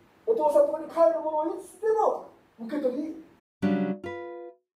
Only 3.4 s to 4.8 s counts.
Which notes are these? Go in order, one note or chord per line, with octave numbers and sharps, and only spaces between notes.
C#3 F#3 G3 C#4 D4
F4 B4